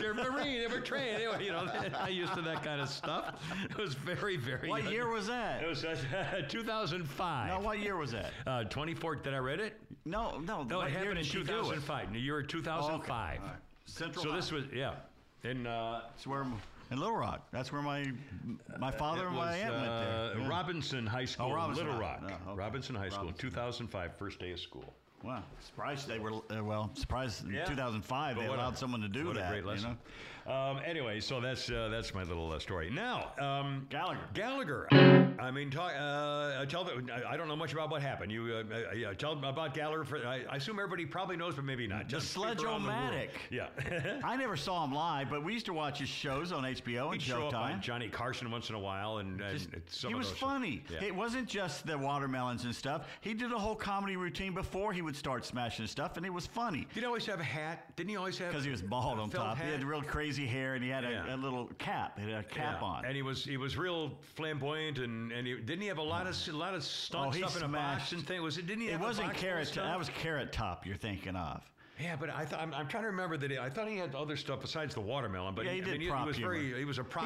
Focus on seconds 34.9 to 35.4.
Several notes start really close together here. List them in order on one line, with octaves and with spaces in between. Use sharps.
C#3 F#3 C4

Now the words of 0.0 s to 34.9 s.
They're Marine. They were trained. They were, you know, I used to that kind of stuff. It was very, very. What year was that? It was uh, 2005. No, what year was that? Uh, 24. Did I read it? No, no. No, what it year happened in did she do it? 2005. In the year Oh, okay. 2005. Central. So this was yeah. And uh, That's where in Little Rock. That's where my my father it and my aunt went uh, there. Yeah. Robinson High School, Oh, Robinson Little. Rock. Oh, okay. Robinson High School, Robinson. 2005, first day of school. Wow, surprised they were uh, well. Surprised in Yeah. 2005 they But what allowed a- someone to do what that. A great you lesson. know? Um, anyway, so that's uh, that's my little uh, story. Now, um, Gallagher. Gallagher.